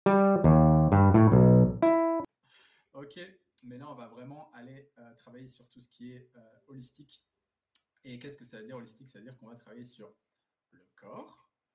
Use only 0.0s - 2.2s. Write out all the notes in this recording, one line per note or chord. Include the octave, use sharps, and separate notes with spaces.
G3
D#2
G2
A2
B1
E4